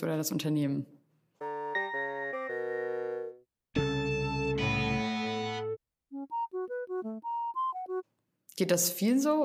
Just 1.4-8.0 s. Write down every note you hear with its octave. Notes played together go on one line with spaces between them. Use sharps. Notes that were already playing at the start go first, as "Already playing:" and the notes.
D3 A#5
G3 A#6
C#3
C4 D6
B2 A#4
C2 C#3 C#4 A4 A5
A2 F#5 B5
C#4
A#5
F#4
B4
F#4
A3
A#5
C6
F#5
F#4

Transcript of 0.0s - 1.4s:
oder das Unternehmen.